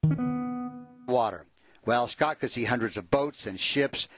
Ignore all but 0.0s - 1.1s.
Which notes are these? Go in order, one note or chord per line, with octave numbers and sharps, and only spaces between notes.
D#3
C#4
B3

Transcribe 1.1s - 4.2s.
water. Well, Scott could see hundreds of boats and ships.